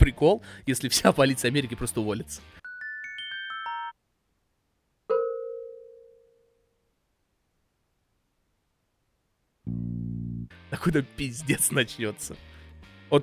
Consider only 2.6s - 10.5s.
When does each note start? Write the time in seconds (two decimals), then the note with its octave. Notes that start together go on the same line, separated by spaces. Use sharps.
2.65 F#6
2.81 A6
3.04 C#7
3.18 G7
3.31 G6
3.50 E6
3.66 A#5
5.10 A4 A#4 C5
9.67 A#1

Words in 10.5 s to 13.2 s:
Такой-то пиздец начнется. Вот